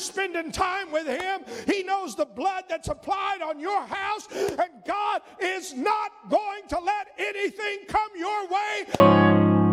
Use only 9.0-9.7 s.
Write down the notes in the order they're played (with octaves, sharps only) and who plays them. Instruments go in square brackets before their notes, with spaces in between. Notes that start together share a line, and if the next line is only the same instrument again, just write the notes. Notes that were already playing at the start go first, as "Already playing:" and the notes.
Already playing: [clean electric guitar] G#2 F3 C#4 G#4 [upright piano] C#5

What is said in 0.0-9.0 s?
spending time with Him. He knows the blood that's applied on your house, and God is not going to let anything come your way